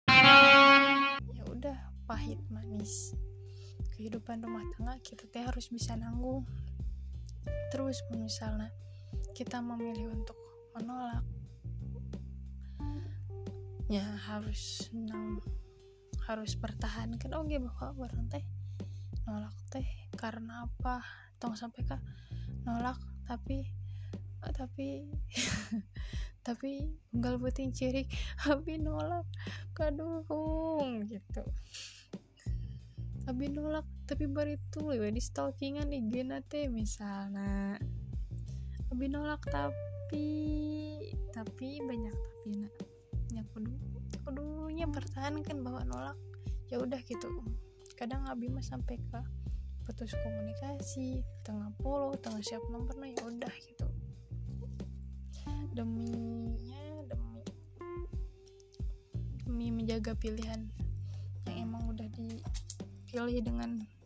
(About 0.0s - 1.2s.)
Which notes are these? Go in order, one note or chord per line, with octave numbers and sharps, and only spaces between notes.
C4
C#4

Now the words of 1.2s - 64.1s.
ya udah pahit manis. Kehidupan rumah tangga kita teh harus bisa nanggung. Terus misalnya kita memilih untuk menolak ya harus nang harus pertahankan. Oke bahwa orang teh nolak teh karena apa? Tong sampai kak nolak tapi tapi tapi enggak puting cirik tapi nolak. Kadung gitu. Tapi nolak tapi baru itu ya di stalkingan di teh misalnya. Tapi nolak tapi tapi banyak tapi nak. Yang kudu kudunya pertahankan bahwa nolak. Ya udah gitu. Kadang abi mah sampai ke putus komunikasi tengah polo tengah siap nomor nah ya udah gitu deminya demi demi menjaga pilihan yang emang udah di pilih dengan